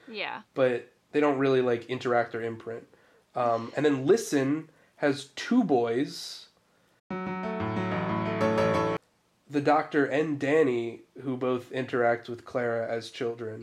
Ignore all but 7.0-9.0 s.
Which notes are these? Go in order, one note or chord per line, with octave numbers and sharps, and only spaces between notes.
F#3
F#3
A3
A2
F#3
A1
A2
A3
A2 A4 C#5
A1 A4 C#5
A2 A4 C#5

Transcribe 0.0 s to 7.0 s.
yeah. but they don't really like interact or imprint. Um, and then Listen has two boys,